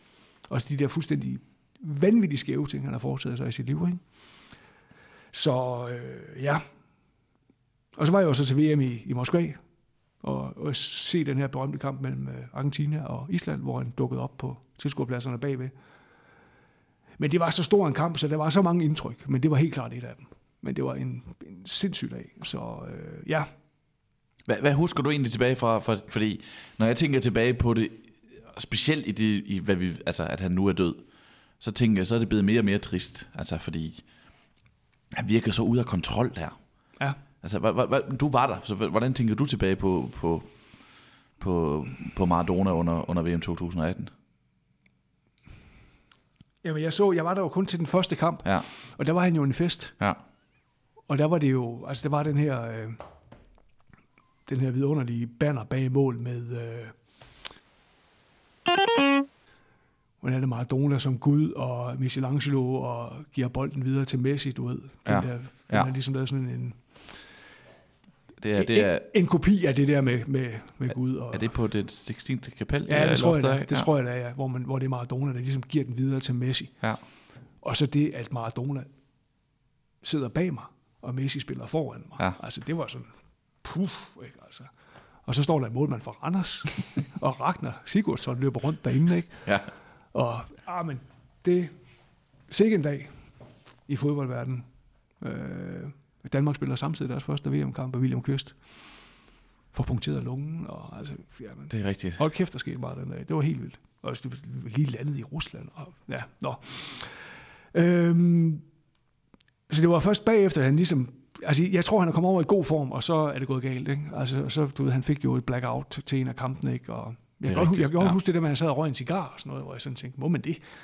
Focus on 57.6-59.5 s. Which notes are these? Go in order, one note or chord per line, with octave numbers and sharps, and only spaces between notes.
F4
G4
A#4
C#4